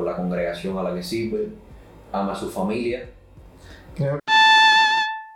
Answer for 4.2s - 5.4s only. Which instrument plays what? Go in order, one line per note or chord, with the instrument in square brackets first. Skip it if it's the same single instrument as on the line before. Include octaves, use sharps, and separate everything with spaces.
[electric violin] A5